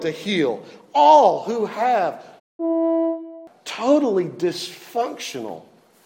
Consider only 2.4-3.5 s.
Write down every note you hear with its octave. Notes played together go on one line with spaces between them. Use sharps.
E4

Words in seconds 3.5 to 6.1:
totally dysfunctional